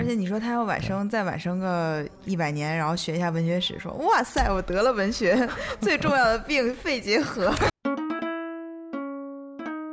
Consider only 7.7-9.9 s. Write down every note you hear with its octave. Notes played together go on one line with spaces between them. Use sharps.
C#4
D#4
E4
E4
C#4
E4
D#4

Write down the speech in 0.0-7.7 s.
而且你说他要晚生再晚生个一百年，然后学一下文学史，说哇塞，我得了文学最重要的病肺结核，